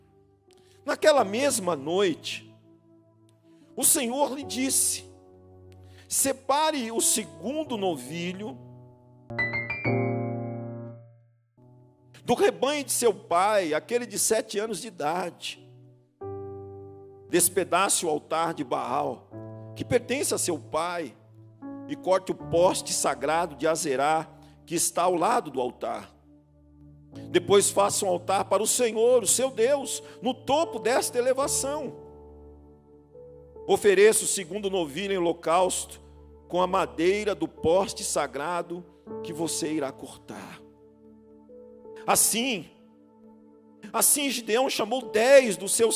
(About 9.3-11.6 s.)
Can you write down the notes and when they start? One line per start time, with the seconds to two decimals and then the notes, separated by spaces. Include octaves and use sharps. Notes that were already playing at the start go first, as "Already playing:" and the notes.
Already playing: A#2
9.39 B6
9.53 C7
9.70 D7
9.85 A#2 G3 C4 C#7